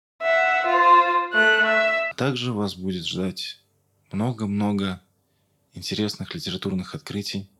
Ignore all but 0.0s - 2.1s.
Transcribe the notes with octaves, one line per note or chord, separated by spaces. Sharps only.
E5 F#5
F4 C5
A3 F#6
E5